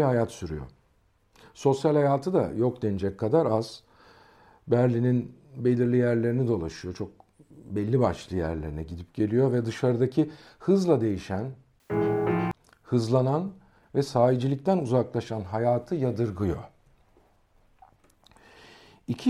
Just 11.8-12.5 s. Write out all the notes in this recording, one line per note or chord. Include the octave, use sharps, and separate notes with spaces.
A#1 A2 E3 G#3
A2 F3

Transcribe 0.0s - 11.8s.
hayat sürüyor. Sosyal hayatı da yok denecek kadar az. Berlin'in belirli yerlerini dolaşıyor. Çok belli başlı yerlerine gidip geliyor ve dışarıdaki hızla değişen,